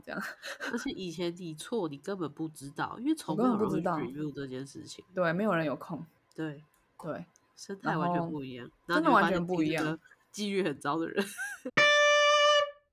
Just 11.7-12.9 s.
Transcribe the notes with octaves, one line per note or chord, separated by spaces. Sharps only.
D5